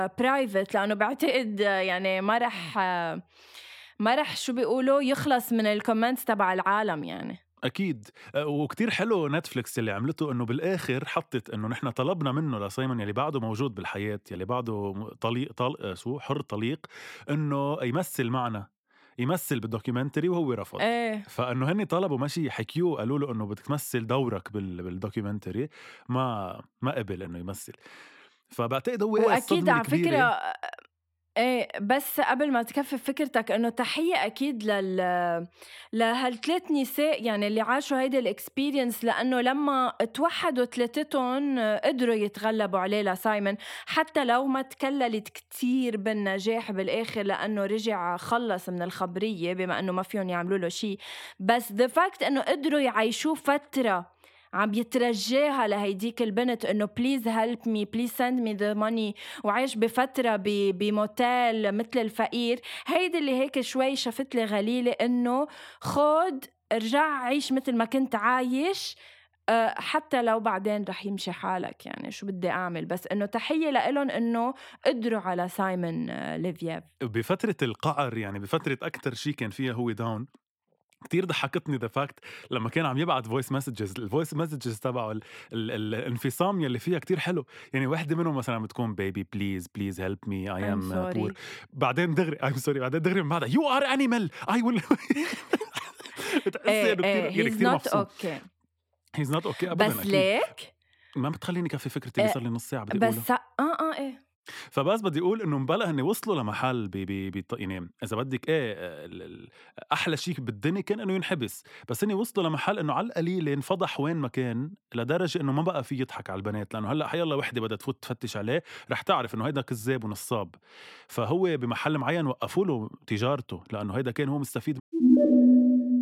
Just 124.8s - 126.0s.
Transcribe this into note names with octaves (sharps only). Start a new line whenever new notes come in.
E4
B3
D#4
D5
B3